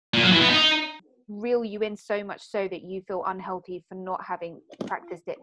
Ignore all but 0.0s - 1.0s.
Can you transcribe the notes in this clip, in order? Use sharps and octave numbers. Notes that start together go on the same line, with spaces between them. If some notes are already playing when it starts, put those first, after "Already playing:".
A#2
F#3
E3
B3
D#4